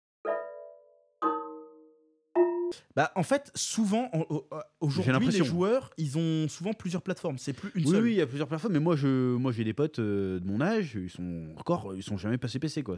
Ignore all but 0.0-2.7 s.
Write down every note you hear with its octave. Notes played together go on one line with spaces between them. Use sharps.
A4 B4 D5 E5 B5
D#4 A#4 C#5 C6 D#6
F4 E5 A#5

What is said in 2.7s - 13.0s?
Bah, en fait, souvent, euh, aujourd'hui, les joueurs, ils ont souvent plusieurs plateformes. C'est plus une oui, seule. oui, il y a plusieurs plateformes, mais moi je, moi j'ai des potes euh, de mon âge, ils sont encore, ils sont jamais passés PC quoi.